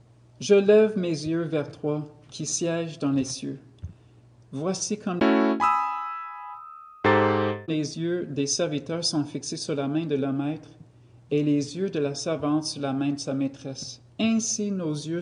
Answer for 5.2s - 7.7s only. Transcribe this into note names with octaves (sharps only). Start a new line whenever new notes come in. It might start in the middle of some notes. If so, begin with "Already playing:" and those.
A3 C#4 E4 F#4
G#5 B5 D#6 E6
G#2 G4 A4 C5 A#5 A6